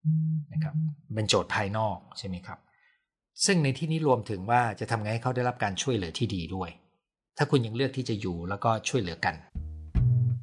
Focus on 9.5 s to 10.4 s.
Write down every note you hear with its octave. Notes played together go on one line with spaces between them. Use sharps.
D#2
G#2 B2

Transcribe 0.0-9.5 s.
นะครับเป็นโจทย์ภายนอกใช่ไหมครับซึ่งในที่นี้รวมถึงว่าจะทำไงให้เขาได้รับการช่วยเหลือที่ดีด้วยถ้าคุณยังเลือกที่จะอยู่แล้วก็ช่วยเหลือกัน